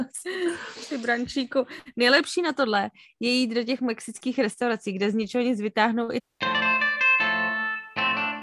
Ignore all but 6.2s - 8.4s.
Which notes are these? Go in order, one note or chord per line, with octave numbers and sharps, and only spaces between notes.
A2 F3 A3 C5
D5
C5
D5
C5
A2 F3 A3 A4
A2 F3 A3 C4
D4